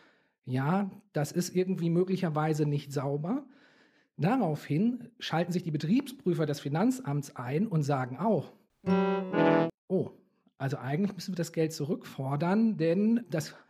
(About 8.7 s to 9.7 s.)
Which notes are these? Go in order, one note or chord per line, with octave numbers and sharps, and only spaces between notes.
F#3 G3 B4
B2 D#3 E3 G#3 D4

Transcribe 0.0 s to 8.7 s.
ja, das ist irgendwie möglicherweise nicht sauber. Daraufhin schalten sich die Betriebsprüfer des Finanzamts ein und sagen auch,